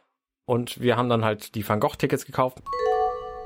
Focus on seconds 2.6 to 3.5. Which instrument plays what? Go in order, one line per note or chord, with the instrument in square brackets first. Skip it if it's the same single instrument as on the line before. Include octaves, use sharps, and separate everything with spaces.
[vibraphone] C#6
B4
A4
F#5
D6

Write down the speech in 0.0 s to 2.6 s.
Und wir haben dann halt die Van Gogh Tickets gekauft.